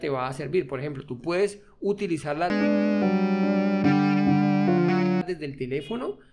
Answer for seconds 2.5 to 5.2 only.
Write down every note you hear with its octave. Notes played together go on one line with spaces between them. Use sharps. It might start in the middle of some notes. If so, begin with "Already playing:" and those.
Already playing: G#3 B3 D4
D4
F#3 G3
D4
D3 G3
D3
F#3 F4
F3
F#3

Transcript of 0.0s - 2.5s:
te va a servir. Por ejemplo, tú puedes utilizarla